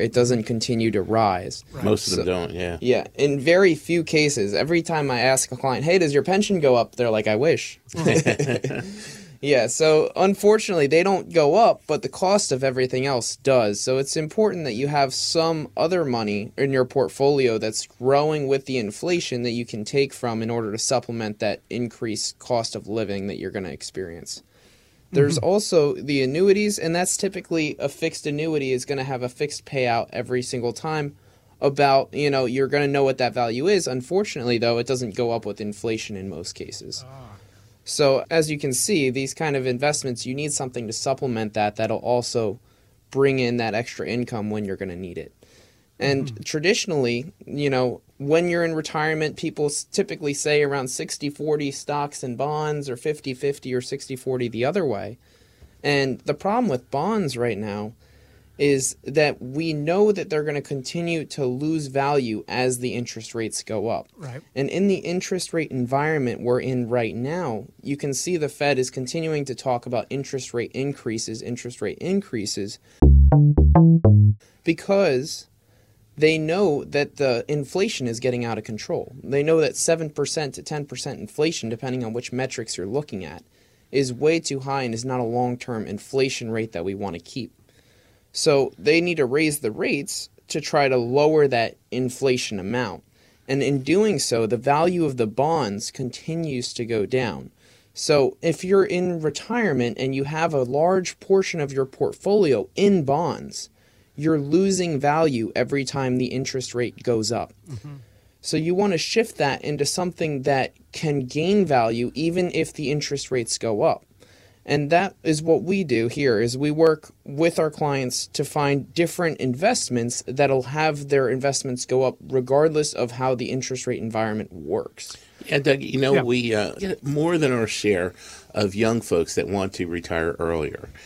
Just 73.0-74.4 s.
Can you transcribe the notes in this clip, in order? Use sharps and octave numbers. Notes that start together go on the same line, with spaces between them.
C#2
D3
D2
E3
G#2